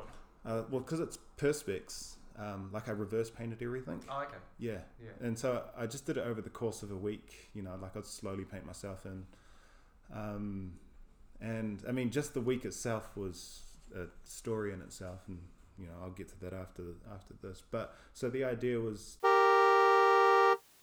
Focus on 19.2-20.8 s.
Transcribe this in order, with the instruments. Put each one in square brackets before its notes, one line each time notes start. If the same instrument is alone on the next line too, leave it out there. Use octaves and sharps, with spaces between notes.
[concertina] G4 A#4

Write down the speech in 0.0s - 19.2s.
what? Uh, well, because it's perspex, um, like I reverse painted everything. Oh, okay. Yeah. Yeah. And so I just did it over the course of a week. You know, like I'd slowly paint myself in. Um, and I mean, just the week itself was a story in itself, and you know, I'll get to that after after this. But so the idea was